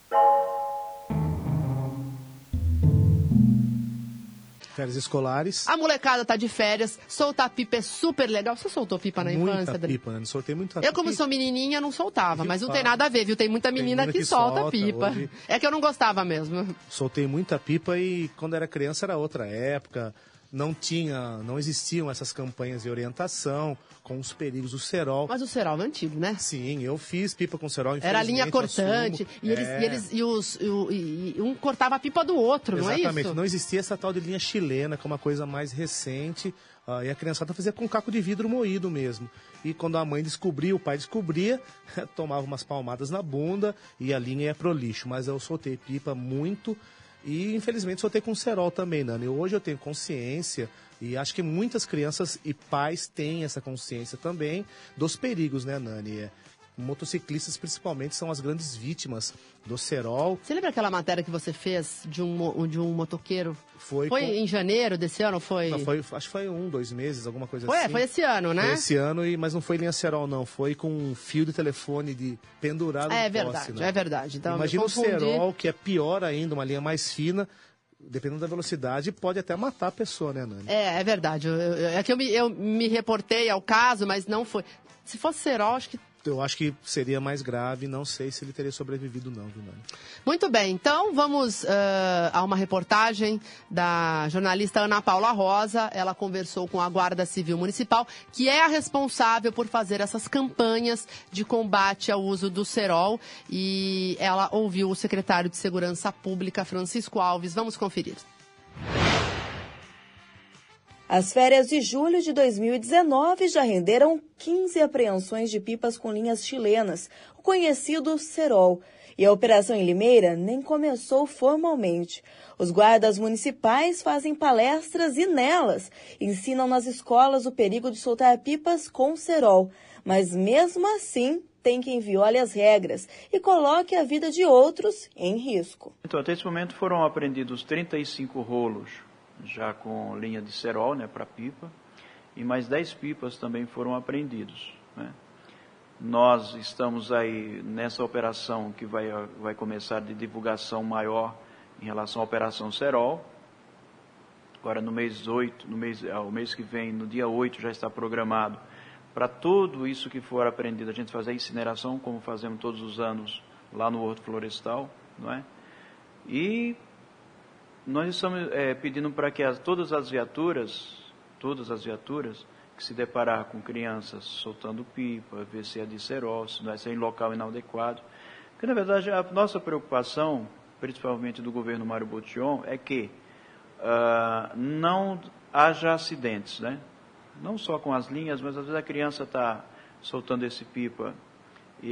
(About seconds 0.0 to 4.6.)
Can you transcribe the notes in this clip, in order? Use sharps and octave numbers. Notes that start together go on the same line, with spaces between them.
A#4 C#5 E5 G#5 C6 C#6
E2 D#3 A3
G2
C3 D#3
C3 C#4
E2
F2 G#2 D3 E3
B2 G#3 A#3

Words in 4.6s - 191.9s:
Férias escolares. A molecada tá de férias, soltar pipa é super legal. Você soltou pipa na muita infância, Adri? pipa, né? Não soltei muita Eu, como sou menininha, não soltava, mas não tem nada a ver, viu? Tem muita menina, menina que, que solta, solta, pipa. hoje- É que eu não gostava mesmo. Soltei muita pipa e quando era criança era outra época. Não tinha, não existiam essas campanhas de orientação com os perigos do cerol. Mas o cerol é antigo, né? Sim, eu fiz pipa com cerol. Era a linha infelizmente, cortante. E, eles, É. e, eles, e, os, e e- um cortava a pipa do outro, não é Exatamente, não existia essa tal de linha chilena, que é uma coisa mais recente. ah, e a criançada fazia com caco de vidro moído mesmo. E quando a mãe descobria, o pai descobria, tomava umas palmadas na bunda e a linha ia pro lixo. Mas eu soltei pipa muito e infelizmente soltei com cerol também, Nani. Hoje eu tenho consciência e acho que muitas crianças e pais têm essa consciência também dos perigos, né, Nani? É, Motociclistas, principalmente, são as grandes vítimas do cerol. Você lembra aquela matéria que você fez de um, de um motoqueiro? Foi, Foi com- em janeiro desse ano? Foi? Não, foi, acho que foi um, dois meses, alguma coisa Foi, assim. foi esse ano, né? Foi esse ano, e, mas não foi linha cerol, não. Foi com um fio de telefone de pendurado É no verdade, poste, né? é verdade. Então, Imagina o cerol, que é pior ainda, uma linha mais fina, dependendo da velocidade, pode até matar a pessoa, né, Nani? É, é verdade. Eu- eu- é que eu me, eu me reportei ao caso, mas não foi. Se fosse cerol, acho que Eu acho que seria mais grave, não sei se ele teria sobrevivido não, viu, Nani? Muito bem, então vamos ah, a uma reportagem da jornalista Ana Paula Rosa. Ela conversou com a Guarda Civil Municipal, que é a responsável por fazer essas campanhas de combate ao uso do cerol. E ela ouviu o secretário de Segurança Pública, Francisco Alves. Vamos conferir. As férias de julho de 2019 já renderam 15 apreensões de pipas com linhas chilenas, o conhecido cerol. E a operação em Limeira nem começou formalmente. Os guardas municipais fazem palestras e nelas ensinam nas escolas o perigo de soltar pipas com cerol. Mas mesmo assim, tem quem viole as regras e coloque a vida de outros em risco. Então, até esse momento foram apreendidos 35 rolos já com linha de cerol, né, para pipa, e mais 10 pipas também foram apreendidos, né. Nós estamos aí nessa operação que vai, vai começar de divulgação maior em relação à Operação Cerol. Agora no mês 8, no mês, ah, o mês que vem, no dia 8, já está programado para tudo isso que for apreendido, a gente fazer a incineração, como fazemos todos os anos lá no Horto Florestal, não é? E nós estamos eh, pedindo para que as- todas as viaturas, todas as viaturas que se deparar com crianças soltando pipa, ver se é de cerol, se não é se é em local inadequado, porque na verdade a nossa preocupação, principalmente do governo Mário Botion, é que ah, não haja acidentes, né? Não só com as linhas, mas às vezes a criança está soltando esse pipa e